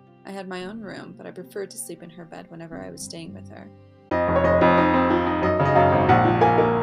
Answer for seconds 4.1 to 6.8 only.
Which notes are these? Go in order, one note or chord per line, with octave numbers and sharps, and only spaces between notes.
F2 D#5
F1
C#5
F1 D#5
F2
D#4
C4
F3
D#4
F#2 D#5
C#3
D#5
F#2 F5
G#1
A#1 F#5
F3
A#3 G#5
A#3